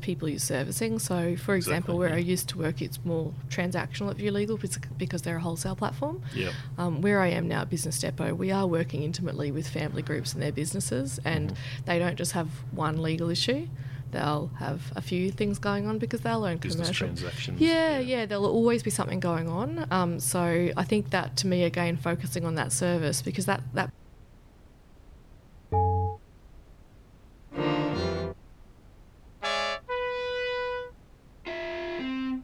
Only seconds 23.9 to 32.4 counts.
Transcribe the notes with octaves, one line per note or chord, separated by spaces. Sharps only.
F#2 A4 G#5
D3 D#3 F3 A#3 D4
F2 E3 G3 F4
G#3 C#5 D5 E5 G#5
B4
F4 E5
C4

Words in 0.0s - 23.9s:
of people you're servicing. So, for example, Exactly, where yeah. I used to work, it's more transactional at View Legal because- because they're a wholesale platform. Yeah. Um, where I am now at Business Depot, we are working intimately with family groups and their businesses, and they don't just have one legal issue. They'll have a few things going on because they'll own Business commercial transactions. Yeah, yeah, there'll always be something going on. Um, so I think that to me again, focusing on that service because that that